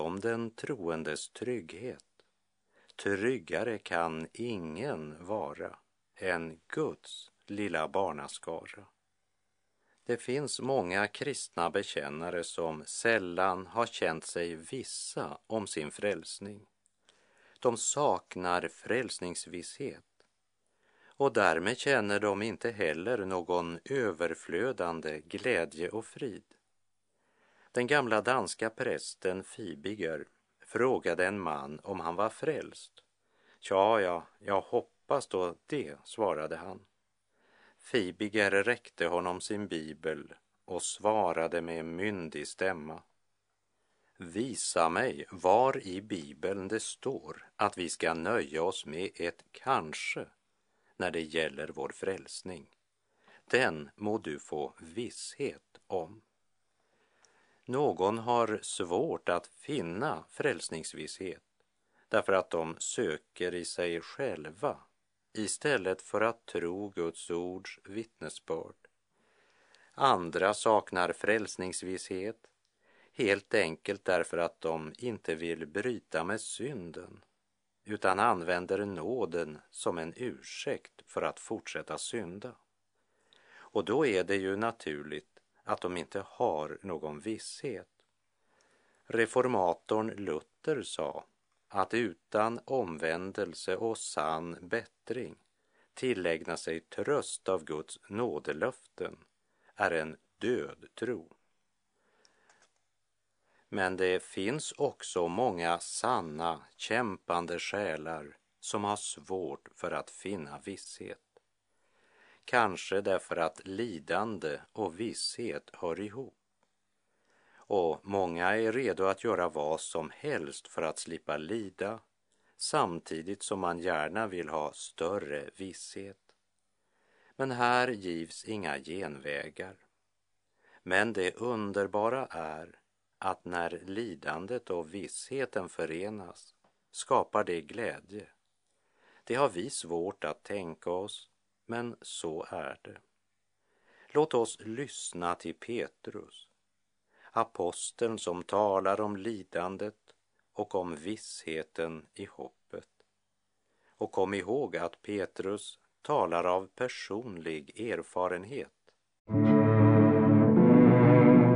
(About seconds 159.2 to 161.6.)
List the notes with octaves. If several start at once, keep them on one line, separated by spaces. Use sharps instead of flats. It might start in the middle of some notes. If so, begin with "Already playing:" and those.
A2 D3
D2
A3
D3
D3
A3
D3
A3
B2 F3
D3
F3
D2
D2
F3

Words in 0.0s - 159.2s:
om den troendes trygghet. Tryggare kan ingen vara än Guds lilla barnaskara. Det finns många kristna bekännare som sällan har känt sig vissa om sin frälsning. De saknar frälsningsvisshet och därmed känner de inte heller någon överflödande glädje och frid. Den gamla danska prästen Fibiger frågade en man om han var frälst. Tja, ja, jag hoppas då det, svarade han. Fibiger räckte honom sin bibel och svarade med myndig stämma. Visa mig var i bibeln det står att vi ska nöja oss med ett kanske när det gäller vår frälsning. Den må du få visshet om. Någon har svårt att finna frälsningsvisshet därför att de söker i sig själva istället för att tro Guds ords vittnesbörd. Andra saknar frälsningsvisshet helt enkelt därför att de inte vill bryta med synden utan använder nåden som en ursäkt för att fortsätta synda. Och då är det ju naturligt att de inte har någon visshet. Reformatorn Luther sa att utan omvändelse och sann bättring tillägna sig tröst av Guds nådelöften är en död tro. Men det finns också många sanna, kämpande själar som har svårt för att finna visshet. Kanske därför att lidande och visshet hör ihop. Och många är redo att göra vad som helst för att slippa lida samtidigt som man gärna vill ha större visshet. Men här givs inga genvägar. Men det underbara är att när lidandet och vissheten förenas skapar det glädje. Det har vi svårt att tänka oss, men så är det. Låt oss lyssna till Petrus, aposteln som talar om lidandet och om vissheten i hoppet. Och kom ihåg att Petrus talar av personlig erfarenhet.